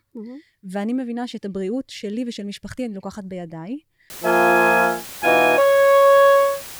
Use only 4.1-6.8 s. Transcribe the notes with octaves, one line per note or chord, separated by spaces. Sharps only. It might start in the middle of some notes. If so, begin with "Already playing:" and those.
F3 A#3 F4 E5 G#5
B2 E3 D#4 F4 F#4 G#5
C#5